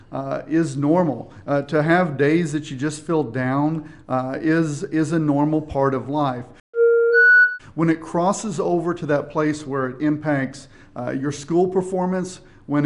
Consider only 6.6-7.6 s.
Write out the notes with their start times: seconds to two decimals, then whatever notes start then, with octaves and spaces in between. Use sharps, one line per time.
6.76 A#4
7.13 F#6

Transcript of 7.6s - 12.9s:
When it crosses over to that place where it impacts uh, your school performance, when